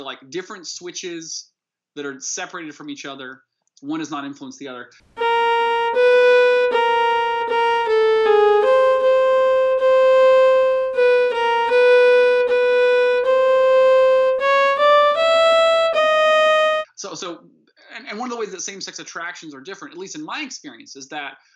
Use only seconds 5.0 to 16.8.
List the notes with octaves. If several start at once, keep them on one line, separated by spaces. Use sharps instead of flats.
A#4
B4
A#4
A#4
A4
G#4
C5
C5
C5
B4
A#4
B4
B4
C5
C#5
D5
E5
D#5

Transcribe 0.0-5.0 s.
like different switches that are separated from each other one does not influence the other.